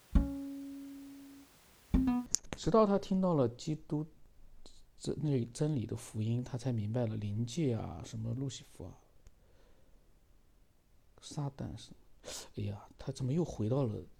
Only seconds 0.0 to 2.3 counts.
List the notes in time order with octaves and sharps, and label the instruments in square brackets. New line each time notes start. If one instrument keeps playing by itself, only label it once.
[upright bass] C#4
C4
B3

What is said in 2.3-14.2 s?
直到他听到了基督真那真理的福音，他才明白了灵界啊，什么路西弗啊、撒旦是，哎呀，他怎么又回到了